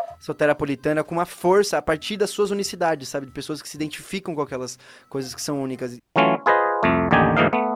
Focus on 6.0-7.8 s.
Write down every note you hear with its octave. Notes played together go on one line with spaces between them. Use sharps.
E3 F#3 A3 C#4 F4
F4 G#4 B4 C5 D#5
C2 F2 A3
A1 D#2 D3 D#4 G4 G#5
D2 G#2 E3 A#3 D#4 F5
A3 B3